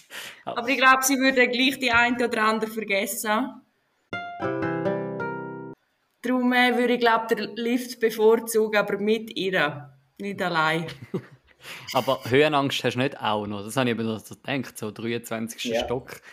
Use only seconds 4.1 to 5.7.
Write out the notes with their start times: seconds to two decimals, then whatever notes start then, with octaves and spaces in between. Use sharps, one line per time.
4.13 F5
4.40 C3 E4 G5
4.62 E3 C5 E5
4.85 G3
5.20 A#4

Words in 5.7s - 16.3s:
Darum äh, würde ich glaube den Lift bevorzugen, aber mit ihr, nicht allein. aber Höhenangst hast du nicht auch noch? Das habe ich eben so gedacht, so 23. Ja. Stock,